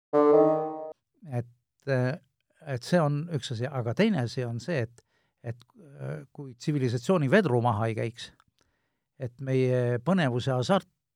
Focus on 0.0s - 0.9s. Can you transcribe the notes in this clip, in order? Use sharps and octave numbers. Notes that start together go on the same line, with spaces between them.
D3
D#3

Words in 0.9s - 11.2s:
Et, et see on üks asi, aga teine asi on see, et, et kui tsivilisatsiooni vedru maha ei käiks, et meie põnevuse hasart